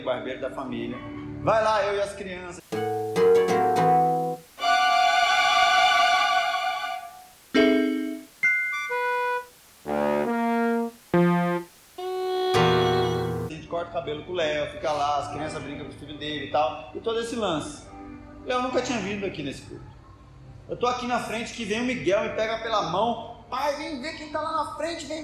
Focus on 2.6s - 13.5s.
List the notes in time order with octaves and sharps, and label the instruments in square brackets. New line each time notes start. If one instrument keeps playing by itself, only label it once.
[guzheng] A2 F#5
F#2 G4 G#4 B5 C6
E4 C#5 D5
A2 F#3 A#3 C4 G4 C5
E3 B3 C4 F#4 B4
[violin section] F5 F#5 G#5 D6 F#6
[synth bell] C4 D#4 G#4 A4 E5
[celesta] F#6 C7
[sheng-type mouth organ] D6
B4
[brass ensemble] D2
A#3
[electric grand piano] F3
[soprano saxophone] F#4
[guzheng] E2 A#2 G4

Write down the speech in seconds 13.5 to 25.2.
a gente corta o cabelo com o Léo, fica lá, as crianças brincam com o filho dele e tal, e todo esse lance. Léo nunca tinha vindo aqui nesse culto. Eu tô aqui na frente que vem o Miguel, me pega pela mão, pai, vem ver quem tá lá na frente, vem